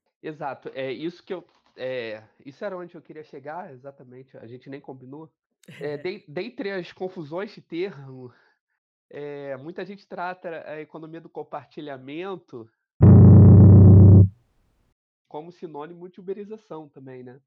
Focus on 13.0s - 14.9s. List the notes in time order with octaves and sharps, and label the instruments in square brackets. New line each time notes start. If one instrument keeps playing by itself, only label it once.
[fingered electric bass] G2 B2 F3 G#3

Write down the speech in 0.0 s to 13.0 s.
Exato. É isso que eu. É, isso era onde eu queria chegar, exatamente. A gente nem combinou. É, de, dentre as confusões de termo, é, muita gente trata a economia do compartilhamento